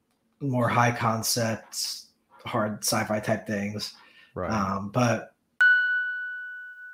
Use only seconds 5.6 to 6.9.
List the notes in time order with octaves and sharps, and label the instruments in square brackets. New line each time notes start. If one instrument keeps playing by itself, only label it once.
[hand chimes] F#6